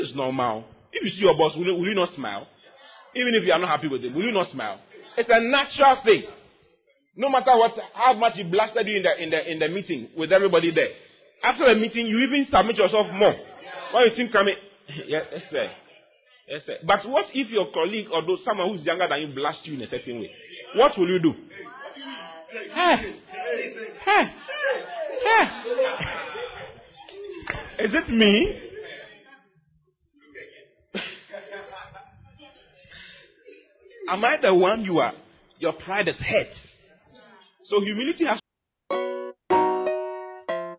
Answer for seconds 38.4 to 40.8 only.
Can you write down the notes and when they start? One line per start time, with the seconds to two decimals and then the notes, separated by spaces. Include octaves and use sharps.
38.90 B3 F#4 C#5
39.50 G3 C4 D#4 F#4 A#5
39.86 D#5
40.49 F3 E5